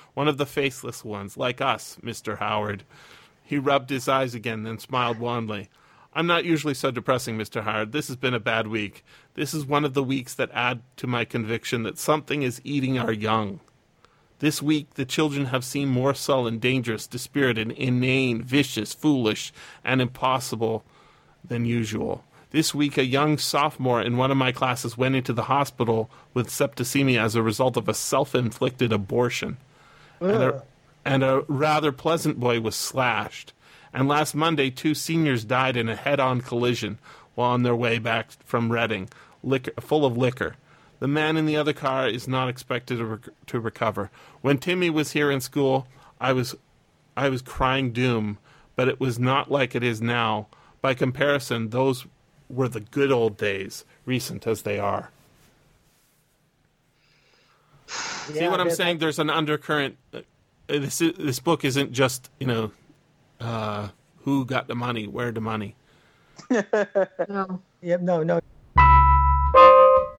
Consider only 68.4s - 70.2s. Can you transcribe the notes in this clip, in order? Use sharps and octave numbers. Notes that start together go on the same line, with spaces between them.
C#2 B5 E6
C5 D5 C6 D#6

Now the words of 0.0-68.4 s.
One of the faceless ones, like us, Mr. Howard. He rubbed his eyes again, then smiled wanly. I'm not usually so depressing, Mr. Howard. This has been a bad week. This is one of the weeks that add to my conviction that something is eating our young. This week, the children have seemed more sullen, dangerous, dispirited, inane, vicious, foolish, and impossible than usual. This week, a young sophomore in one of my classes went into the hospital with septicemia as a result of a self inflicted abortion. And a, and a rather pleasant boy was slashed. And last Monday, two seniors died in a head on collision while on their way back from Reading, liquor, full of liquor. The man in the other car is not expected to, rec- to recover. When Timmy was here in school, I was, I was crying doom, but it was not like it is now. By comparison, those were the good old days, recent as they are. See what I'm saying? There's an undercurrent. Uh, this is, this book isn't just you know uh, who got the money, where the money. No. Yeah, no, no.